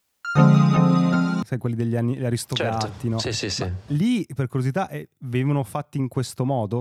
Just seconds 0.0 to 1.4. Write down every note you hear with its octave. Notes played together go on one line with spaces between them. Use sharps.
F6
D3 F3 G#3 C4 D#6
D#6
D3 F3 G#3 C4 D#6
F3 G#3 C4 F6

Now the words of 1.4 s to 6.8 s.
Sai, quelli degli anni, aristogatti, certo. no? Sì, sì, sì. lì, per curiosità, eh, venivano fatti in questo modo?